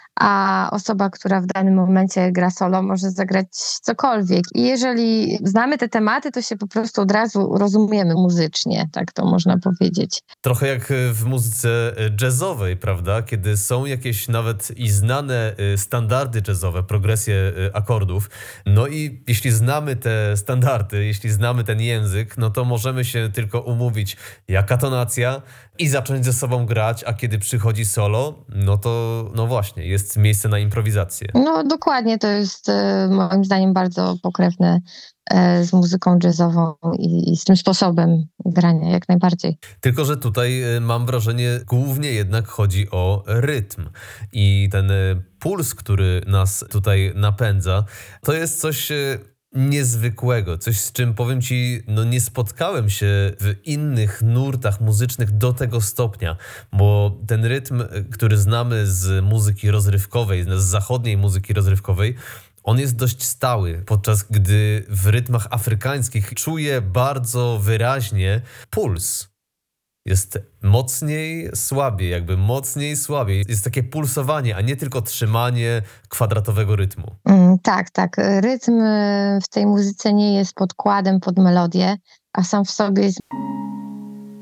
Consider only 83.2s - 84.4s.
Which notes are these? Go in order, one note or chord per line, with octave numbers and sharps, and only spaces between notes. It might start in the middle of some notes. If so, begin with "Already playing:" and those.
C#3 G#3 C#4 A#5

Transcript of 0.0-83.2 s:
a osoba, która w danym momencie gra solo, może zagrać cokolwiek. I jeżeli znamy te tematy, to się po prostu od razu rozumiemy muzycznie, tak to można powiedzieć. Trochę jak w muzyce jazzowej, prawda? Kiedy są jakieś nawet i znane y, standardy jazzowe, progresje y, akordów, no i jeśli znamy te standardy, jeśli znamy ten język, no to możemy się tylko umówić, jaka tonacja i zacząć ze sobą grać, a kiedy przychodzi solo, no to no właśnie, jest jest miejsce na improwizację. No dokładnie, to jest e, moim zdaniem bardzo pokrewne e, z muzyką jazzową i, i, z tym sposobem grania, jak najbardziej. Tylko, że tutaj e, mam wrażenie, głównie jednak chodzi o rytm i ten puls, który nas tutaj napędza, to jest coś niezwykłego, coś z czym powiem ci, no nie spotkałem się w innych nurtach muzycznych do tego stopnia, bo ten rytm, który znamy z muzyki rozrywkowej, z zachodniej muzyki rozrywkowej, on jest dość stały, podczas gdy w rytmach afrykańskich czuję bardzo wyraźnie puls jest mocniej, słabiej, jakby mocniej, słabiej. Jest takie pulsowanie, a nie tylko trzymanie kwadratowego rytmu. Mm, tak, tak. Rytm y, w tej muzyce nie jest podkładem pod melodię, a sam w sobie jest